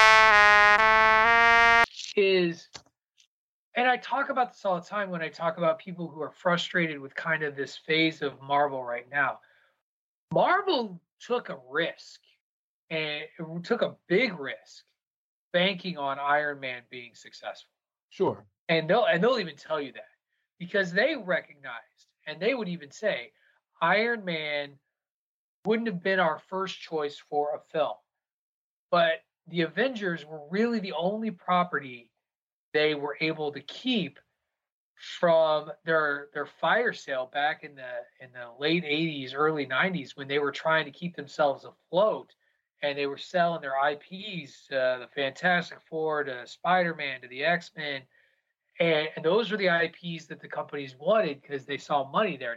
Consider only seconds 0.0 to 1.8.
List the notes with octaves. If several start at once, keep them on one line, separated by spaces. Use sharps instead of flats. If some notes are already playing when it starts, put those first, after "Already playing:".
Already playing: A3
G#3
A3
A#3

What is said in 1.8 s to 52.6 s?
is, and I talk about this all the time when I talk about people who are frustrated with kind of this phase of Marvel right now. Marvel took a risk and it took a big risk banking on Iron Man being successful. Sure. And they'll and they'll even tell you that because they recognized and they would even say Iron Man wouldn't have been our first choice for a film. But the Avengers were really the only property they were able to keep from their their fire sale back in the in the late 80s early 90s when they were trying to keep themselves afloat and they were selling their IPs, uh, the Fantastic Four to Spider Man to the X Men. And, and, those were the IPs that the companies wanted because they saw money there.